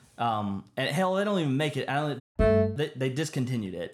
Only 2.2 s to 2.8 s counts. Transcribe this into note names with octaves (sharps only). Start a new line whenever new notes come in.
G2 A3